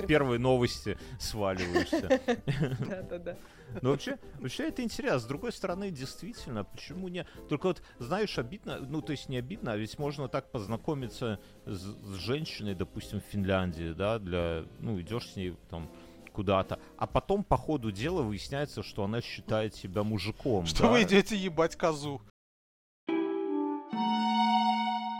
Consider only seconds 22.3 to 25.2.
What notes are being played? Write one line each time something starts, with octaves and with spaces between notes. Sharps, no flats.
E4 G4 G#5
D4
A3 F#5 A#5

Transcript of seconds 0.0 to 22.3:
первой новости сваливаешься. Да-да-да. Но вообще, вообще это интересно. С другой стороны, действительно, почему не... Только вот, знаешь, обидно, ну, то есть не обидно, а ведь можно так познакомиться с, с женщиной, допустим, в Финляндии, да, для... Ну, идешь с ней там куда-то, а потом по ходу дела выясняется, что она считает себя мужиком. Что да. вы идете ебать козу.